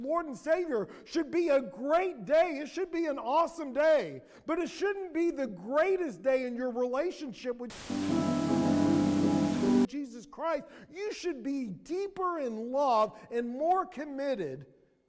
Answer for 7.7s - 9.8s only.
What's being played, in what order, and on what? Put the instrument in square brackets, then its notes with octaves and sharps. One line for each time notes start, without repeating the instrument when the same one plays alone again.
[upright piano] G2
E3 G#3 C4 E4
G2
E3 G#3 C4 E4
G2
E3 G#3 C4 E4
G2
E3 G#3 C4 E4
E2
B2 G3 B3